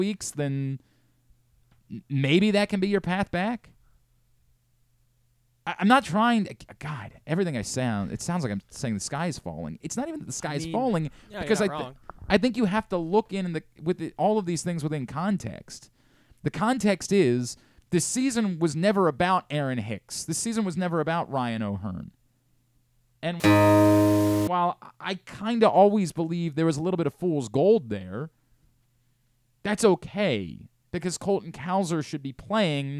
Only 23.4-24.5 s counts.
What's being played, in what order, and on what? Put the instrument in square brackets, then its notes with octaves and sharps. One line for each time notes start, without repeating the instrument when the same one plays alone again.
[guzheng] G#2